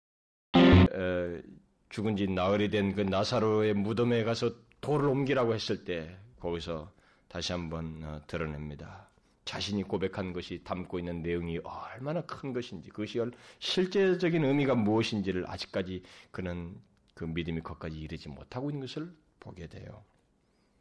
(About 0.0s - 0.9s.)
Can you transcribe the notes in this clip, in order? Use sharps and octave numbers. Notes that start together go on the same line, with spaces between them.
F3 G3 C4
F#2 C3 F#3